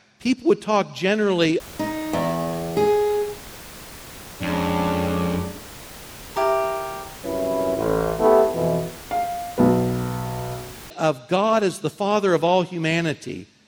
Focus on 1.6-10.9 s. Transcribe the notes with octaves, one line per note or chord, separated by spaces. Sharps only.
D#4
E2
G#4
F2 G#3 C#4 D4
E4 G4 A#4
C2 F#2 C#4 E4 B4
A1
A3 B3 E4 G4 A4
F2 B2 E3
F5
B1 B3